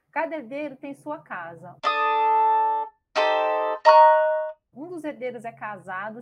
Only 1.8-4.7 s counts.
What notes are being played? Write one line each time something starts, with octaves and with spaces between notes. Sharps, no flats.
D4 A4 D#6
D#4 G4 A4 C5
D#5 A#5 C#6 F#6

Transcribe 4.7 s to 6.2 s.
Um dos herdeiros é casado.